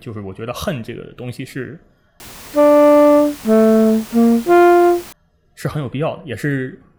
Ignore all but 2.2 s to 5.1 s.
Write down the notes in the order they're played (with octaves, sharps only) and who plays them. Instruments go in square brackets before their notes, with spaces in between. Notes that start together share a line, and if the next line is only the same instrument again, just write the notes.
[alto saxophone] D4
A3
A#3
F4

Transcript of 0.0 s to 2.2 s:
就是我觉得恨这个东西是